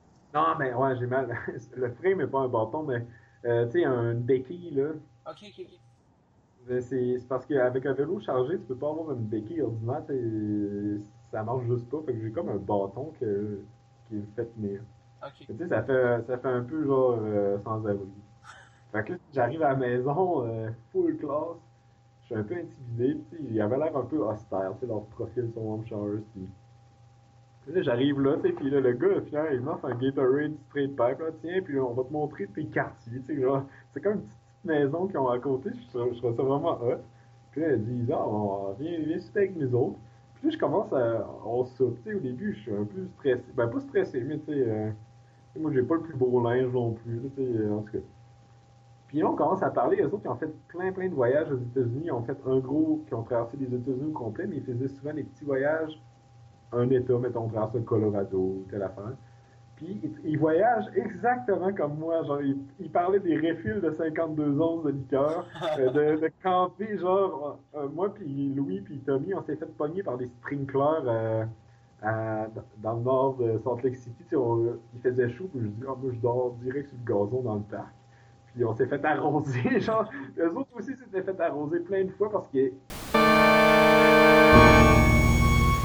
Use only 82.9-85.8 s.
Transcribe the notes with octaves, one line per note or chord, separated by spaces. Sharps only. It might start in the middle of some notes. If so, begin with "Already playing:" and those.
D#3 A3 D5
D1 A1 A#2 C#6